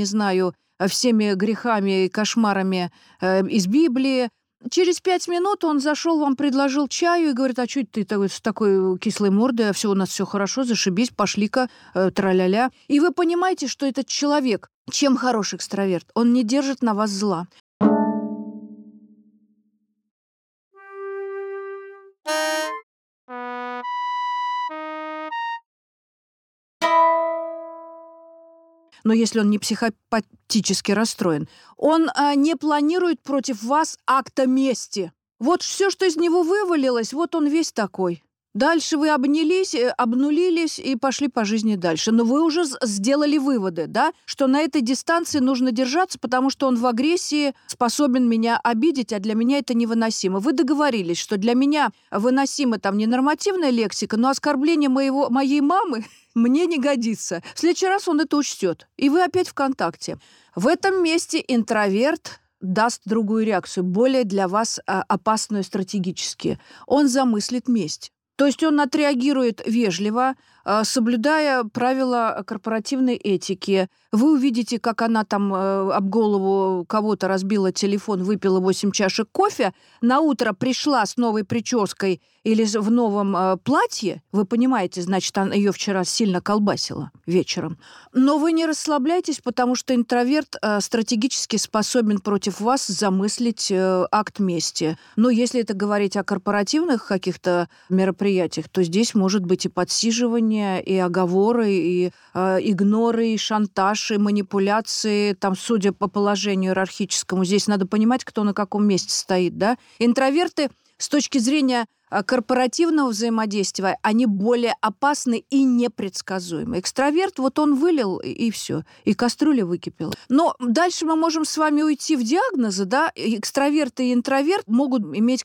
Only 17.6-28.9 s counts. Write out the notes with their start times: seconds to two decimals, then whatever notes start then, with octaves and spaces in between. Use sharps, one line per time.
17.81 G#3 A3 D4
20.75 G4
22.28 D#4 E4 G5
22.63 A4 C6
23.29 B3
23.83 B5
24.70 D#4
25.30 A#5
26.82 E4 D#5 E5 B5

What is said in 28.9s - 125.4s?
но если он не психопатически расстроен, он э, не планирует против вас акта мести. Вот все, что из него вывалилось, вот он весь такой. Дальше вы обнялись, э, обнулились и пошли по жизни дальше. Но вы уже сделали выводы, да, что на этой дистанции нужно держаться, потому что он в агрессии способен меня обидеть, а для меня это невыносимо. Вы договорились, что для меня выносима там не нормативная лексика, но оскорбление моего, моей мамы мне не годится. В следующий раз он это учтет. И вы опять в контакте. В этом месте интроверт даст другую реакцию, более для вас а, опасную стратегически. Он замыслит месть. То есть он отреагирует вежливо, а, соблюдая правила корпоративной этики. Вы увидите, как она там э, об голову кого-то разбила телефон, выпила 8 чашек кофе, на утро пришла с новой прической или в новом э, платье, вы понимаете, значит, она ее вчера сильно колбасила вечером. Но вы не расслабляйтесь, потому что интроверт э, стратегически способен против вас замыслить акт мести. Но если это говорить о корпоративных каких-то мероприятиях, то здесь может быть и подсиживание, и оговоры, и э, игноры, и шантаж, и манипуляции, там, судя по положению иерархическому. Здесь надо понимать, кто на каком месте стоит, да. Интроверты с точки зрения а, корпоративного взаимодействия, они более опасны и непредсказуемы. Экстраверт, вот он вылил, и все, и кастрюля выкипела. Но дальше мы можем с вами уйти в диагнозы, да, экстраверт и интроверт могут иметь